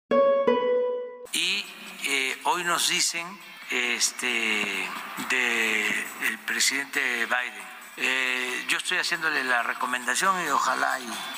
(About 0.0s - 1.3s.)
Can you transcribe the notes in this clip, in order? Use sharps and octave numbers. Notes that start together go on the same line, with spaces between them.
C#5
B4